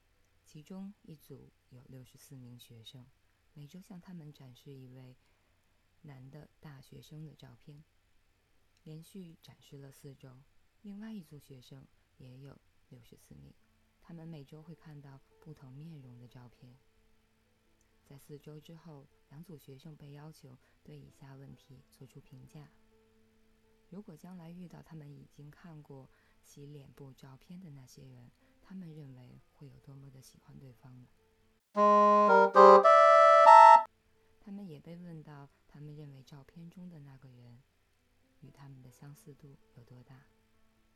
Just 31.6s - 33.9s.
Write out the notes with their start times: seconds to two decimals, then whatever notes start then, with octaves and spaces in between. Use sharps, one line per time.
31.76 G#3
32.28 G3 A#4
32.55 G3 G4 G#4 C5
32.84 D5 E5
33.46 E5 A5 A#5